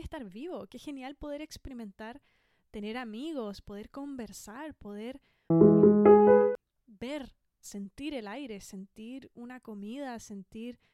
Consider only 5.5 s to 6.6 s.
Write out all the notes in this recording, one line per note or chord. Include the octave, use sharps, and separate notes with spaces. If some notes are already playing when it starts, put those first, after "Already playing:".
Already playing: E3
G#3
G#3
G#4
B4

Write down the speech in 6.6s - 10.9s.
ver, sentir el aire, sentir una comida, sentir